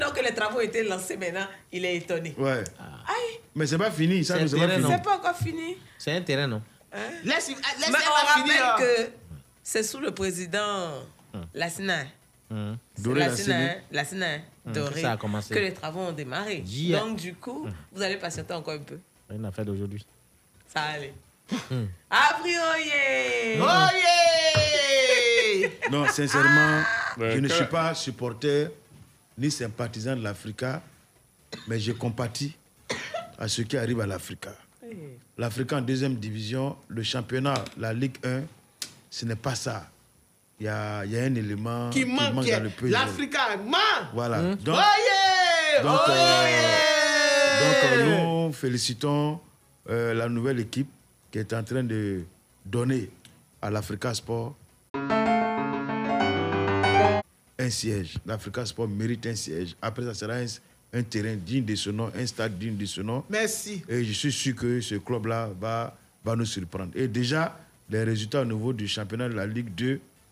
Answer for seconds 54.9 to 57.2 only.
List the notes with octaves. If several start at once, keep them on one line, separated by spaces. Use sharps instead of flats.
C#3
A3 E5
A3 F5
A3
C#3
C#3
A3
C#4 F5
G2 F#5
E3
G2
G2
G2 F#5
G5
G#3
G#5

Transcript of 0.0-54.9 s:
non, que les travaux ont été lancés maintenant, il est étonné. Ouais. Aïe, Mais c'est pas fini, ça, C'est pas fini. c'est pas encore fini. C'est un terrain, non Laisse, laisse Mais on va finir. rappelle que c'est sous le président Lassina. Hum. Doré Lassina, Lassina. Lassina, Hum, Doré, ça a commencé. que les travaux ont démarré. Yeah. Donc, du coup, vous allez patienter encore un peu. Une affaire d'aujourd'hui. Ça va aller. Hum. Abrioye Oh yeah Non, sincèrement, Mais je ne suis pas supporter ni sympathisant de l'Africa, mais je compatis à ce qui arrive à l'Africa. L'Africa en deuxième division, le championnat, la Ligue 1, ce n'est pas ça. Il y a, il y a un élément Qui manque, dans le pays. l'Africa manque. Voilà. Hum. Donc, Oh yeah donc, Oh euh, yeah donc, nous félicitons euh, la nouvelle équipe qui est en train de donner à l'Africa Sport